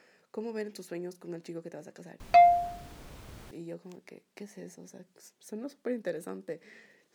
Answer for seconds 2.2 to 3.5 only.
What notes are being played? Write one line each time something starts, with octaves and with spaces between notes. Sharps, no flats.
F5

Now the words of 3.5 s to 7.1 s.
Y yo como que, ¿qué es eso? O sea, suena súper interesante.